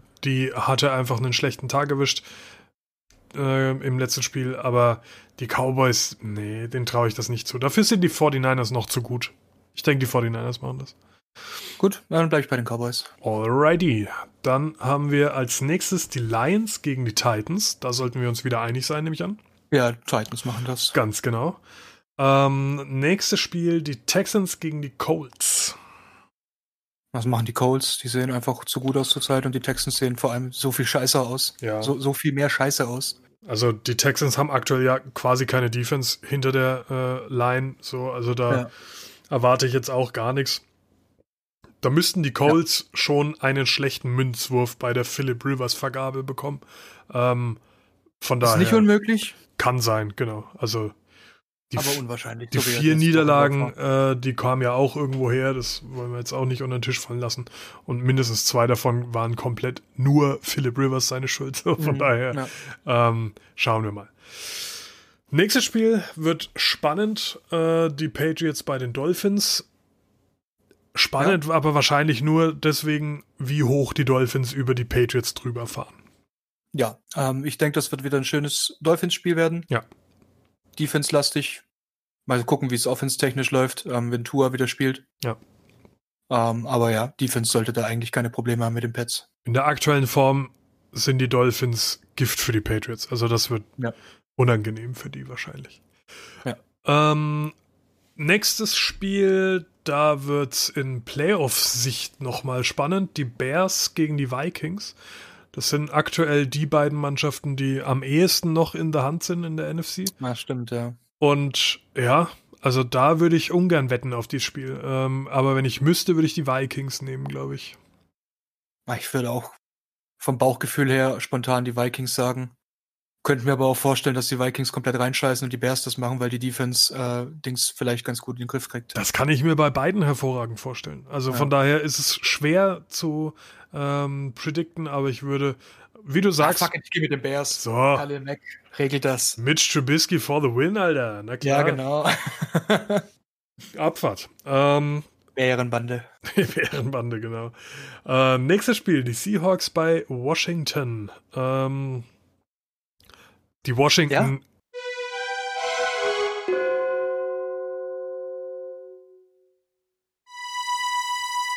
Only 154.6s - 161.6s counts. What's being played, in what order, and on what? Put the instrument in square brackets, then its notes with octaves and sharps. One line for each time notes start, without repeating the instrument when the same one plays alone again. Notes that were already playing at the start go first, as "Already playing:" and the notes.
[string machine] B4
G5
B4 E5 F#5 C6 F#6
G#4 C#6
[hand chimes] F#4 C5
[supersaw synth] B5